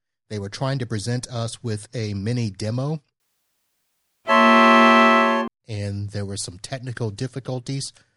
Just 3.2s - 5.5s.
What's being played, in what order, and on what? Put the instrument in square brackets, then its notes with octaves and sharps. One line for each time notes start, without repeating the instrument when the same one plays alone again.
[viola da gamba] A#3 F4 G4 [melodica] C#5 A5 [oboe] E5 [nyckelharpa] C6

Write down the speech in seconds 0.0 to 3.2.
They were trying to present us with a mini demo,